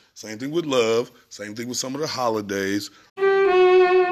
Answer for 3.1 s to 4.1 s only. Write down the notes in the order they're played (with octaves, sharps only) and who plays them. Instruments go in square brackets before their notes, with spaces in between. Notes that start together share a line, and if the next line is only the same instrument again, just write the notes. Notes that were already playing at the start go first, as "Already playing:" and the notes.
[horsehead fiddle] G4
F#4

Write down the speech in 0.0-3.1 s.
Same thing with love. Same thing with some of the holidays.